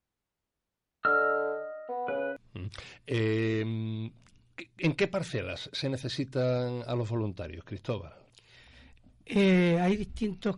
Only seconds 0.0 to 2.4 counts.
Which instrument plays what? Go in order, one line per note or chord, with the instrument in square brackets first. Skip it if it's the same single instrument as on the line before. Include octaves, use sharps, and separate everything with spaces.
[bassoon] D3 [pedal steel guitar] D#5 E6 F6
[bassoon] B3
[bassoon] C#3 [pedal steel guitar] B4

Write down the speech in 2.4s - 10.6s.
Mm. Eh, ¿En qué parcelas se necesitan a los voluntarios, Cristóbal? hay distintos